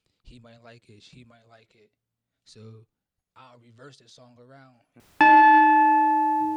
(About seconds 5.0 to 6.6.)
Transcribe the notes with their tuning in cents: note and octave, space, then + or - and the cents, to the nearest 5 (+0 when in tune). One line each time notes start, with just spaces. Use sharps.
D#4 +0 A5 -25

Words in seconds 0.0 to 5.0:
he might like it, she might like it. So I'll reverse the song around.